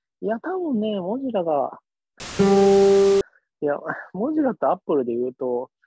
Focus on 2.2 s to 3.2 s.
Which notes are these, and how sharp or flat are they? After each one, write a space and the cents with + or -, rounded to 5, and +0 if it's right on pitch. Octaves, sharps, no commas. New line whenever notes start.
G3 +10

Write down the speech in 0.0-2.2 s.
いや、多分ね、モジュラが、